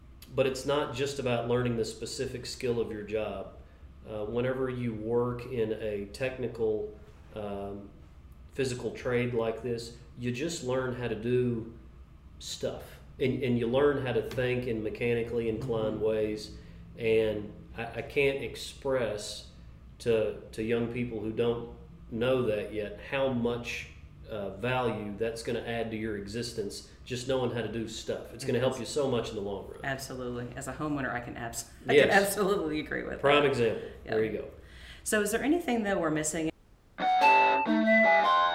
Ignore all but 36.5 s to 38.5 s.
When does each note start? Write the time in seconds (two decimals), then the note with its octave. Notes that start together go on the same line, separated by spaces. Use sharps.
37.00 F2 F#5
37.21 C#4 G4 A5
37.67 A3 D#4
37.85 E5
38.04 G3 G#5
38.24 F5 G5 C6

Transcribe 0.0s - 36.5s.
but it's not just about learning the specific skill of your job. Uh, whenever you work in a technical, um, physical trade like this, you just learn how to do stuff. And, and you learn how to think in mechanically inclined ways. And I, I can't express to, to young people who don't know that yet how much uh, value that's going to add to your existence just knowing how to do stuff. It's going to help you so much in the long run. Absolutely, as a homeowner, I can abs- I Yes. can absolutely agree with Prime that. example. There you go. So, is there anything that we're missing?